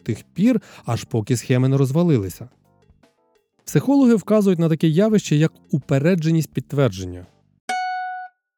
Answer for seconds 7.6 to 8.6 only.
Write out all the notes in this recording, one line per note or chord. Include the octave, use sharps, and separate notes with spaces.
F#5